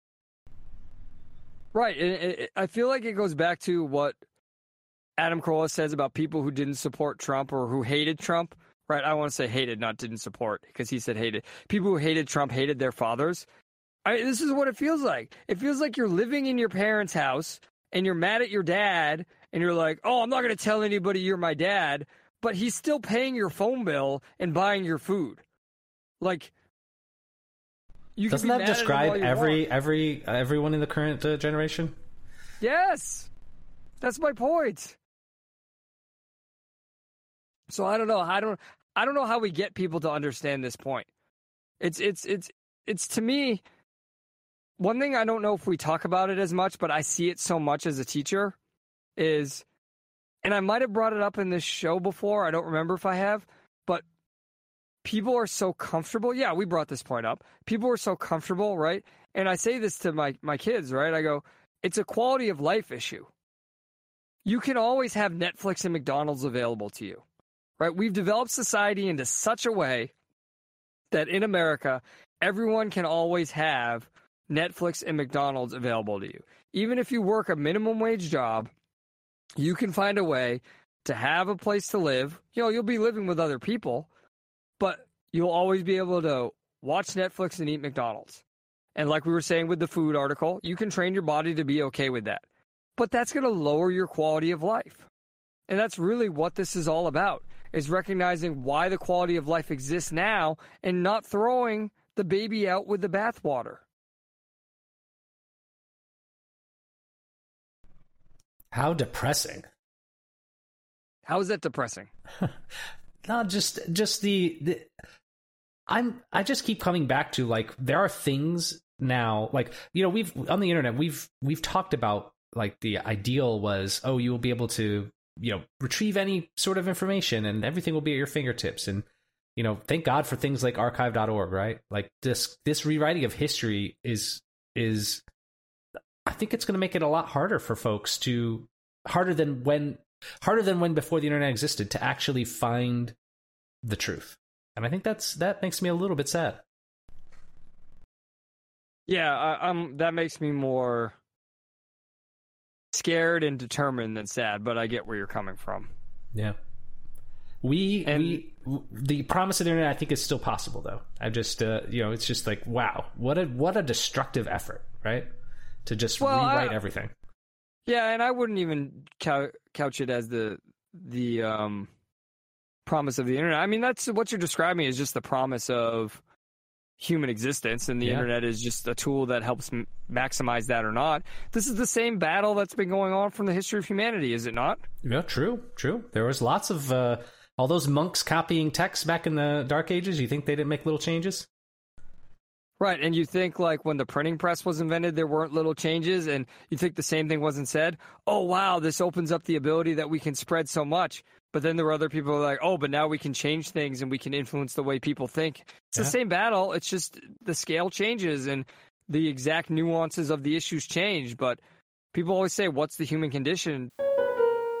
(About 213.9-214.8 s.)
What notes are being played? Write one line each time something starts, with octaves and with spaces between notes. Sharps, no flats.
C#5
B4
B4
A#4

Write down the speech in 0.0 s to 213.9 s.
Right. It, it, I feel like it goes back to what Adam Carolla says about people who didn't support Trump or who hated Trump. Right. I want to say hated, not didn't support, because he said hated. People who hated Trump hated their fathers. I, this is what it feels like. It feels like you're living in your parents' house and you're mad at your dad and you're like, oh, I'm not going to tell anybody you're my dad, but he's still paying your phone bill and buying your food. Like, you Doesn't that mad at him describe every want. every everyone in the current uh, generation? Yes, that's my point. So I don't know. I don't. I don't know how we get people to understand this point. It's it's it's it's to me. One thing I don't know if we talk about it as much, but I see it so much as a teacher, is, and I might have brought it up in this show before. I don't remember if I have, but people are so comfortable. Yeah, we brought this point up. People are so comfortable, right? And I say this to my my kids, right? I go, it's a quality of life issue. You can always have Netflix and McDonald's available to you, right? We've developed society into such a way that in America, everyone can always have Netflix and McDonald's available to you. Even if you work a minimum wage job, you can find a way to have a place to live. You know, you'll be living with other people, but you'll always be able to watch Netflix and eat McDonald's. And like we were saying with the food article, you can train your body to be okay with that. But that's going to lower your quality of life. And that's really what this is all about is recognizing why the quality of life exists now and not throwing the baby out with the bathwater. How depressing. How is that depressing? Not just just the, the I'm I just keep coming back to like there are things now like you know we've on the internet we've we've talked about like the ideal was oh you will be able to you know retrieve any sort of information and everything will be at your fingertips and you know thank god for things like archive.org right like this this rewriting of history is is i think it's going to make it a lot harder for folks to harder than when harder than when before the internet existed to actually find the truth and i think that's that makes me a little bit sad Yeah, I, I'm. That makes me more scared and determined than sad. But I get where you're coming from. Yeah. We And- we the promise of the internet I think is still possible though. I just uh, you know it's just like wow what a what a destructive effort right to just Well, I- rewrite everything. Yeah, and I wouldn't even couch it as the the um, promise of the internet. I mean, that's what you're describing is just the promise of human existence, and the Yeah. internet is just a tool that helps m- maximize that or not. This is the same battle that's been going on from the history of humanity, is it not? Yeah, true, true. There was lots of uh, all those monks copying text back in the Dark Ages. You think they didn't make little changes? Right, and you think like when the printing press was invented, there weren't little changes, and you think the same thing wasn't said. Oh wow, this opens up the ability that we can spread so much. But then there were other people who were like, oh, but now we can change things and we can influence the way people think. It's the same battle. It's just the scale changes and the exact nuances of the issues change. But people always say, what's the human condition?